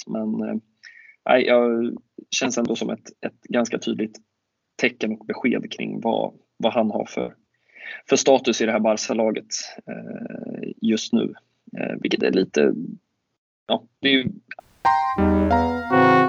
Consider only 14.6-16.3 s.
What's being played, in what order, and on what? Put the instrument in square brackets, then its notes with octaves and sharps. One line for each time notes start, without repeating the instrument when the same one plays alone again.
[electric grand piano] G5 A#5 C6
[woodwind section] E2 [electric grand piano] G3 [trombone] D#4
[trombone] B3 [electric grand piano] F5 A#5
[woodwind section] A2 C#3 E3 [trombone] C4 [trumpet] F#4